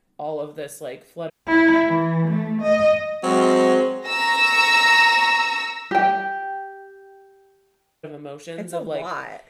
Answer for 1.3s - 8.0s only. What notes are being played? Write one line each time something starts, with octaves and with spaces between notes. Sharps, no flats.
E4
E3
A3
D#5
F#3 G#3 C4
A#5 C#6 E6 A#6
G4 G5